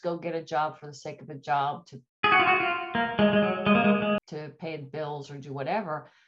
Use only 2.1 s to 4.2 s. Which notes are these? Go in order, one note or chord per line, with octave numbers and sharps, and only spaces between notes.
G#4
F#4
F4
F#4
F4
A#3
G#3
G#3
F#3
G#3
A#3
G#3
G#3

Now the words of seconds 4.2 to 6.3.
to pay the bills or do whatever.